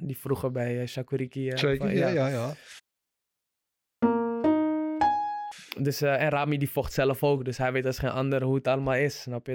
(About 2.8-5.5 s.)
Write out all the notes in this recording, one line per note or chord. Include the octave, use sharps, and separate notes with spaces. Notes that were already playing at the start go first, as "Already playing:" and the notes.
A#3
D#4
G#5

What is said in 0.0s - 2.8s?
Die vroeger bij Shakuriki. Zeker, van- ja, ja, ja.